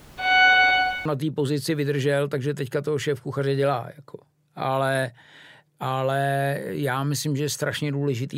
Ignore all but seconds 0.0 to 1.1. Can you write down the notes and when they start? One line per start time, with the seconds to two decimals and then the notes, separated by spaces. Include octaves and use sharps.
0.21 F#5